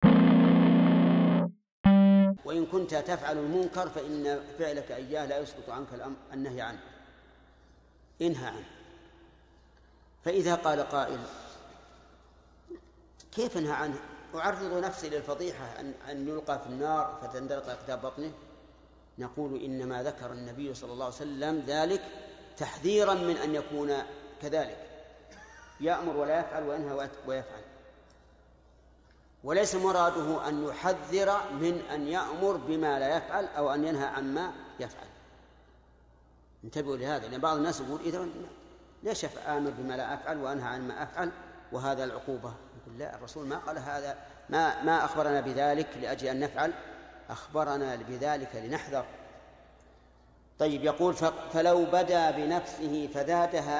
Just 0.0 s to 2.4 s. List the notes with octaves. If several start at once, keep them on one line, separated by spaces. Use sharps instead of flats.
F3 G#3 A#3 C4
G3